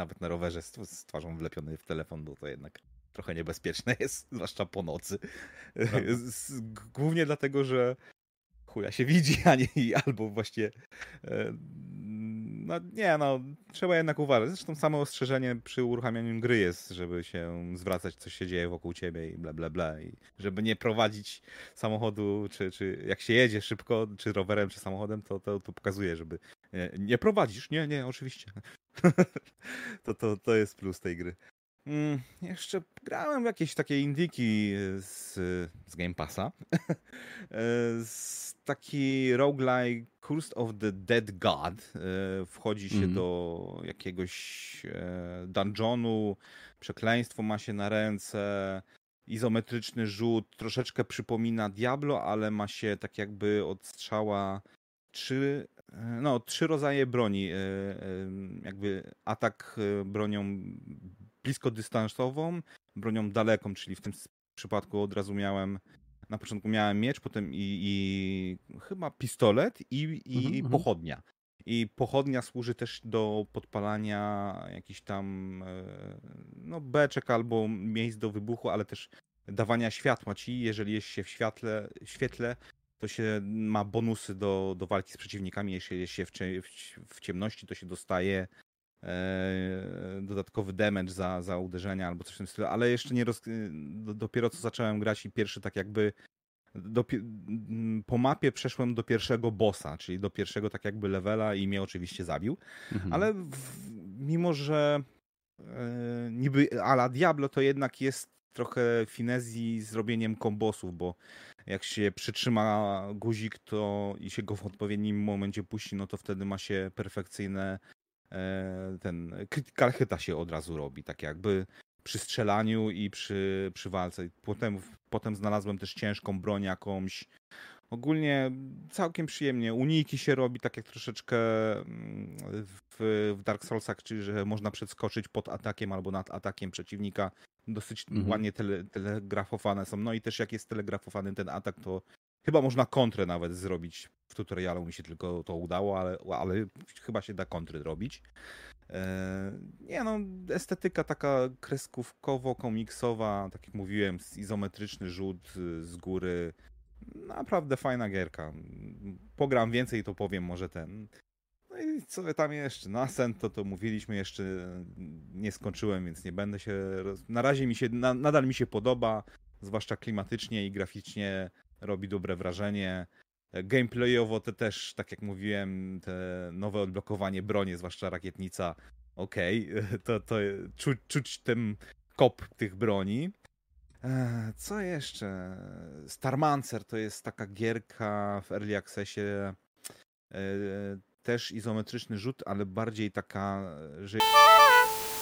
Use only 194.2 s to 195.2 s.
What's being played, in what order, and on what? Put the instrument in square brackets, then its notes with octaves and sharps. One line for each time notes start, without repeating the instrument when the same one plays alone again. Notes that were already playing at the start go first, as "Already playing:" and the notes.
Already playing: [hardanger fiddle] A4
[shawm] D5
E5
D5
B4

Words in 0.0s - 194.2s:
nawet na rowerze z, z twarzą wlepionej w telefon, bo to jednak trochę niebezpieczne jest, zwłaszcza po nocy. Głównie dlatego, że chuja się widzi, a nie i albo właśnie e, no nie, no trzeba jednak uważać. Zresztą samo ostrzeżenie przy uruchamianiu gry jest, żeby się zwracać, co się dzieje wokół ciebie i bla bla bla i żeby nie prowadzić samochodu, czy, czy jak się jedzie szybko, czy rowerem, czy samochodem, to, to, to pokazuje, żeby nie, nie prowadzisz. Nie, nie, oczywiście. to, to, to jest plus tej gry. Mm, jeszcze grałem w jakieś takie indyki z, z Game Passa. E, z taki roguelike Cursed of the Dead God. E, Wchodzi się Mhm. do jakiegoś e, dungeonu, przekleństwo ma się na ręce, izometryczny rzut, troszeczkę przypomina Diablo, ale ma się tak jakby od strzała trzy, no, trzy rodzaje broni. Jakby atak bronią bliskodystansową, bronią daleką, czyli w tym przypadku od razu miałem na początku miałem miecz, potem i, i chyba pistolet i, i Mhm, mhm. pochodnia. I pochodnia służy też do podpalania jakichś tam e, no, beczek albo miejsc do wybuchu, ale też dawania światła ci. Jeżeli jest się w świetle, świetle to się ma bonusy do, do walki z przeciwnikami. Jeśli jest się w, w, w ciemności, to się dostaje dodatkowy damage za, za uderzenia albo coś w tym stylu, ale jeszcze nie roz... do, dopiero co zacząłem grać i pierwszy tak jakby dopie... m, po mapie przeszłem do pierwszego bossa, czyli do pierwszego tak jakby levela i mnie oczywiście zabił, Mhm. ale w... mimo, że e, niby ala Diablo to jednak jest trochę finezji z robieniem kombosów, bo jak się przytrzyma guzik to i się go w odpowiednim momencie puści, no to wtedy ma się perfekcyjne e, ten critical hita się od razu robi, tak jakby przy strzelaniu i przy, przy walce. Potem, potem znalazłem też ciężką broń jakąś. Ogólnie całkiem przyjemnie. Uniki się robi tak jak troszeczkę mm, w, w Dark Soulsach, czyli że można przeskoczyć pod atakiem albo nad atakiem przeciwnika. Dosyć Mhm. ładnie tele, telegrafowane są. No i też jak jest telegrafowany ten atak, to Chyba można kontrę nawet zrobić. W tutorialu mi się tylko to udało, ale, ale chyba się da kontry robić. E, nie no, estetyka taka kreskówkowo-komiksowa, tak jak mówiłem, izometryczny rzut z góry. Naprawdę fajna gierka. Pogram więcej, to powiem może ten. No i co tam jeszcze? No Ascent to, to mówiliśmy jeszcze, nie skończyłem, więc nie będę się... Roz... Na razie mi się, na, nadal mi się podoba, zwłaszcza klimatycznie i graficznie robi dobre wrażenie. Gameplayowo to też, tak jak mówiłem, te nowe odblokowanie broni, zwłaszcza rakietnica, okej, okay. to, to czuć, czuć ten kop tych broni. Co jeszcze? Starmancer to jest taka gierka w Early Accessie, e, też izometryczny rzut, ale bardziej taka, że